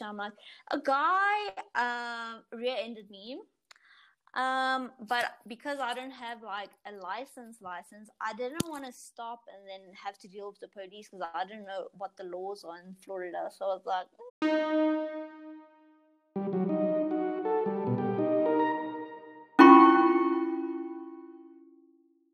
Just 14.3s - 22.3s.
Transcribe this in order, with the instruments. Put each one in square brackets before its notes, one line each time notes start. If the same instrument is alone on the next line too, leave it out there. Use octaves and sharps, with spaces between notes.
[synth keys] D#4
[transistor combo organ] G3
F#3
D#4
F#4
A4
G3
B2
G4
D#4
A#4
A#5
[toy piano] C#4 E4 F4 G5 B5 C#6